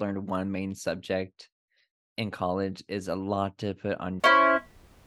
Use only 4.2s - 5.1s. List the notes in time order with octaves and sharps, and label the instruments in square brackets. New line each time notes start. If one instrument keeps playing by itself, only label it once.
[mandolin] C#4 E4 C5